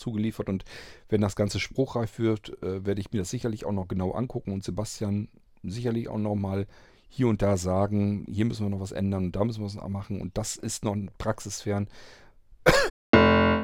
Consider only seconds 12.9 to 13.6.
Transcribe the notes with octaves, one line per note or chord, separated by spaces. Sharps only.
F1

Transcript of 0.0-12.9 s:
zugeliefert. Und wenn das Ganze spruchreif wird, äh, werde ich mir das sicherlich auch noch genau angucken und Sebastian sicherlich auch noch mal hier und da sagen, hier müssen wir noch was ändern und da müssen wir was machen. Und das ist noch praxisfern,